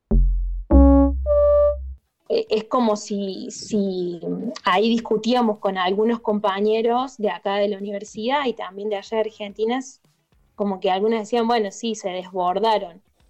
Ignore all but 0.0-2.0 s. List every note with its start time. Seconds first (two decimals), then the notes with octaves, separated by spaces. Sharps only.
0.11 F1
0.71 C2 C#4
1.27 D5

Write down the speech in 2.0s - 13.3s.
es como si, si, ahí discutíamos con algunos compañeros de acá de la universidad y también de allá de Argentina, como que algunos decían, bueno, sí, se desbordaron.